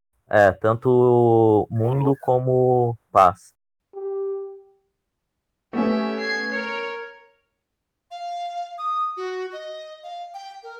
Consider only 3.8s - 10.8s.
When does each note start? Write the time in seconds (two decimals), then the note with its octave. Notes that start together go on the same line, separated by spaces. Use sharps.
3.95 G4
5.73 A3 B3 C#4 G4 E5
6.20 G#6 C7
6.52 A#4 C#5
8.11 F5
8.78 D#6
9.17 F#4
9.53 D#5
10.04 F5
10.34 G5
10.63 A#4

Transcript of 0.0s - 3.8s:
É, tanto mundo como paz.